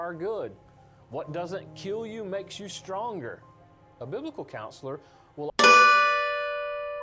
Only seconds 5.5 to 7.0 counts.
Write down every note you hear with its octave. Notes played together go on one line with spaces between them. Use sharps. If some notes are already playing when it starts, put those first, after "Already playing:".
B4 D5